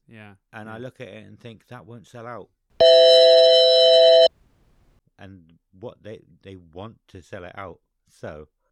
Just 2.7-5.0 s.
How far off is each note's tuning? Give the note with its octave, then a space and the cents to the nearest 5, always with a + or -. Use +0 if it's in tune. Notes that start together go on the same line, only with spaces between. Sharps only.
C5 -45 E5 +0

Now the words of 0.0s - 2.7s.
Yeah. and I look at it and think that won't sell out.